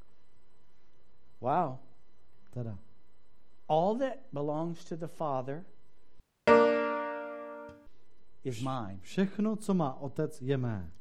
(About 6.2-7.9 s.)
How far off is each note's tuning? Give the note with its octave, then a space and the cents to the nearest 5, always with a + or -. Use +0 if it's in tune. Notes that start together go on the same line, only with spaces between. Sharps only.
A#3 +0 D4 +0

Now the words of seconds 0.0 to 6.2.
Wow. Teda. All that belongs to the Father